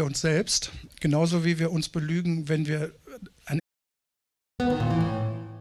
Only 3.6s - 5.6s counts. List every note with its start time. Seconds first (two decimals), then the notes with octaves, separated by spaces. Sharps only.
4.60 B3
4.70 D#3
4.80 A#2
4.90 E3
5.01 A2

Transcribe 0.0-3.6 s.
uns selbst, genauso wie wir uns belügen, wenn wir ein